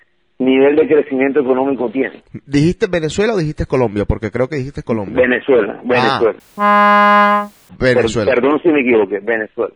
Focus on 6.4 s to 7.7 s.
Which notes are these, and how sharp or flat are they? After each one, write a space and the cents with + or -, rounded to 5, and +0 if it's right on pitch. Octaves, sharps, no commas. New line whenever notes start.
G#3 -15